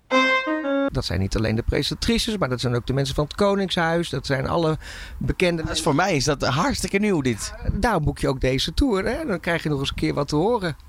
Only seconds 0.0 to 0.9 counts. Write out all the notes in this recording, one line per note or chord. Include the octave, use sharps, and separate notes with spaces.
C4 C5
D#4
C#4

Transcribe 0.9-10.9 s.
Dat zijn niet alleen de presentatrices, maar dat zijn ook de mensen van het Koningshuis. Dat zijn alle bekende. Dus voor mij is dat hartstikke nieuw dit. Daar boek je ook deze tour. Hè? Dan krijg je nog eens een keer wat te horen.